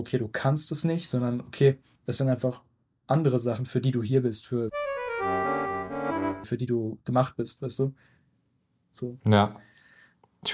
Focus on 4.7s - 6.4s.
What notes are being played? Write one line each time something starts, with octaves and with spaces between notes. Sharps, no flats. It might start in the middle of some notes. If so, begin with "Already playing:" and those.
D5
C#5
B4
A#4
F#2 G4
D3 A#3 C#4
F#2
D3 A#3 C#4
G2 E4
E4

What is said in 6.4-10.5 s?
für die du gemacht bist, weißt du? So. Ja. Ich